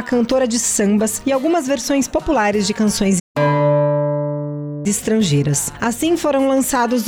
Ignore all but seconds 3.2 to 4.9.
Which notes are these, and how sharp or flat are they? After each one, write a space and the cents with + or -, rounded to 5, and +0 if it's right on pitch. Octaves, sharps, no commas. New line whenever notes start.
D3 +0 B5 +0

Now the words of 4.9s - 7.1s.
estrangeiras. Assim foram lançados